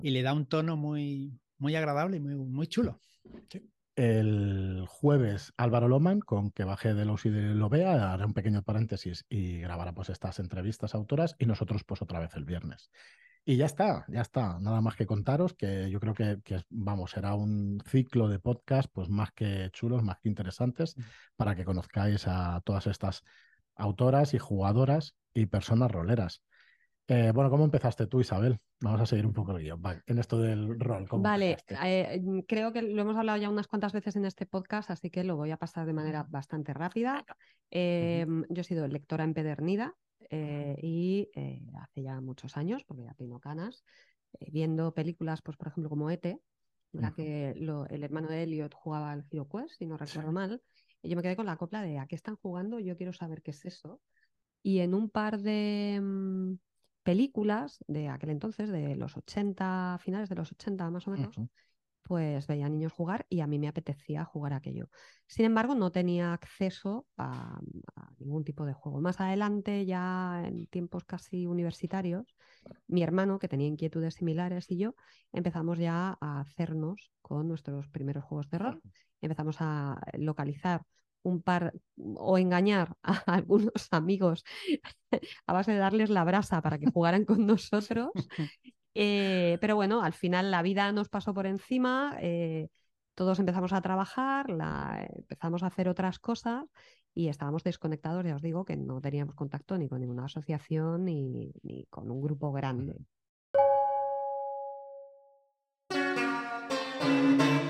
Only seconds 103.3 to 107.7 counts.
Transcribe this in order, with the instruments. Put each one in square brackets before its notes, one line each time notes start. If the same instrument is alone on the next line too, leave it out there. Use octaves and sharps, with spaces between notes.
[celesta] C#5 G#5
[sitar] C#4 F#4
A#3
A3 C4
C3 E3 D4
C#3 E4 A4